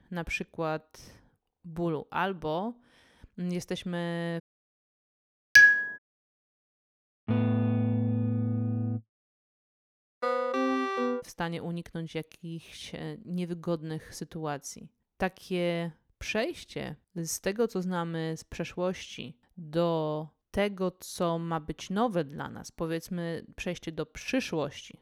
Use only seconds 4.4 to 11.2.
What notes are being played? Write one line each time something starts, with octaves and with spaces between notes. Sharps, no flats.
G#6
A2 B3
B3 C5
C4 G4
B3 B4